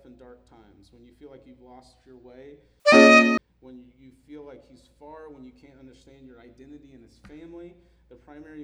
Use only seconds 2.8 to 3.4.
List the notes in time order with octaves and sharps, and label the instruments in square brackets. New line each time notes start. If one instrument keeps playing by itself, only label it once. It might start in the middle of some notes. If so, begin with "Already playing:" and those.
[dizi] D5
[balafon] A#3 C#4 F4 G#4 C#5 [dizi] D#5